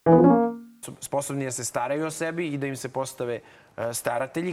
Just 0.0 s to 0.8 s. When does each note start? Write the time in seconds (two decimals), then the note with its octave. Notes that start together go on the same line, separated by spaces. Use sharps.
0.06 E3
0.12 B3
0.18 F3
0.24 C#4
0.30 A#3